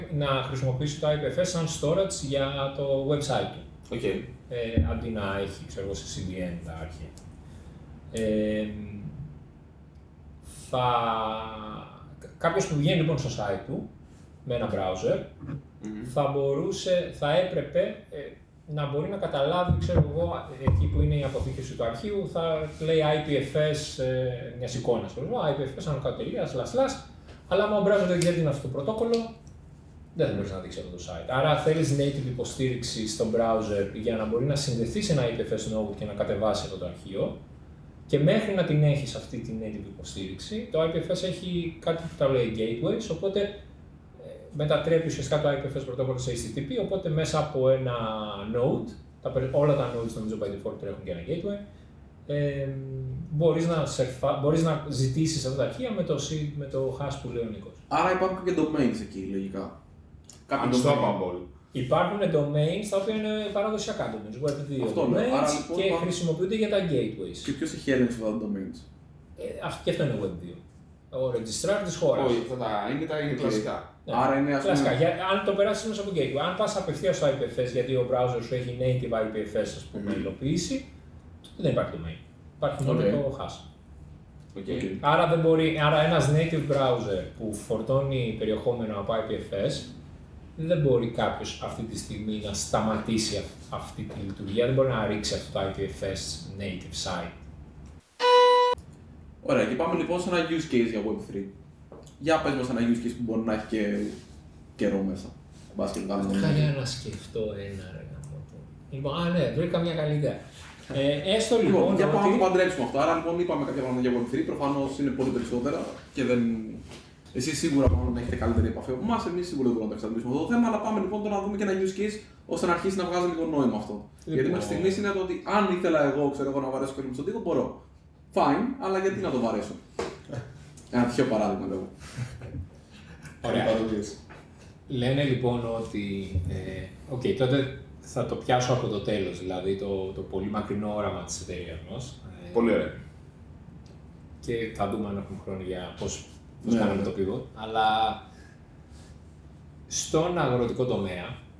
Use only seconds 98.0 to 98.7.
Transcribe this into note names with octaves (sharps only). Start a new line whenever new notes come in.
B4